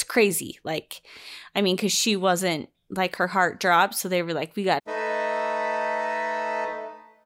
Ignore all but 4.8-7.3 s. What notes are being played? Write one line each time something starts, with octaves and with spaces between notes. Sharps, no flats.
A3 D#4 A4 B4 D#5 E5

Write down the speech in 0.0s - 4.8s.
crazy. Like, I mean, because she wasn't like her heart dropped, so they were like, "We got